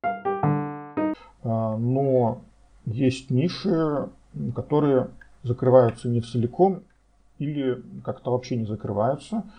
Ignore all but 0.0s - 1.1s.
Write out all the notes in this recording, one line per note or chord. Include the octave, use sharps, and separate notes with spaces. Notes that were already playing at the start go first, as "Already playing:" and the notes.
F5
G4
D3
D#4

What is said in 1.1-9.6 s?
а, но есть ниши, которые закрываются не целиком или как-то вообще не закрываются,